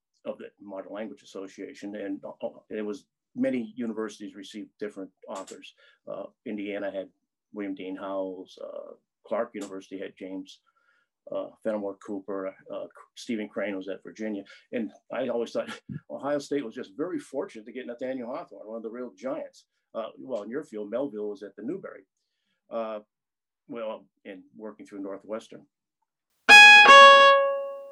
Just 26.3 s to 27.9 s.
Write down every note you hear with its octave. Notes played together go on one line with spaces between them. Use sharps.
G#5
C#5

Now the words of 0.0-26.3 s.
of the Modern Language Association. And it was many universities received different authors. Indiana had William Dean Howells, uh, Clark University had James uh, Fenimore Cooper, uh, Stephen Crane was at Virginia. And I always thought Ohio State was just very fortunate to get Nathaniel Hawthorne, one of the real giants. Uh, well, in your field, Melville was at the Newberry, uh, well, and working through Northwestern.